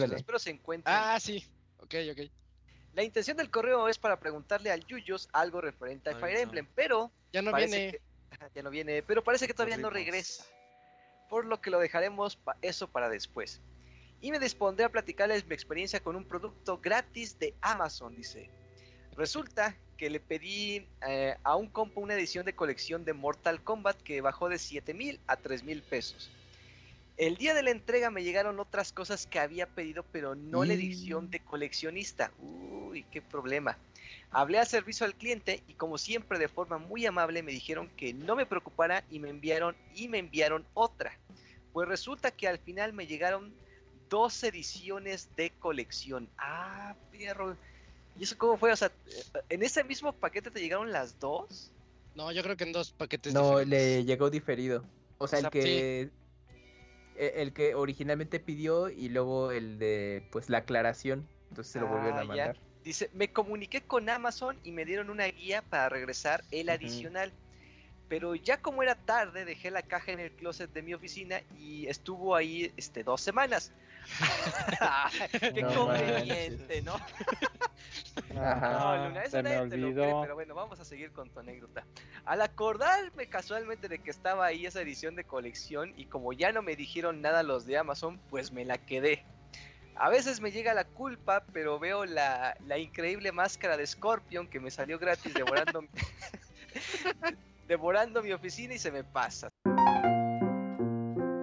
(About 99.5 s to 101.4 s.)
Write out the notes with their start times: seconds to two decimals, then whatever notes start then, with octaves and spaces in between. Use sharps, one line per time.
99.66 G3 C4
99.78 A#5
99.87 G#5
99.95 G5
100.03 A#2 F5
100.41 G3 C4
100.79 A#2
101.16 F3 C4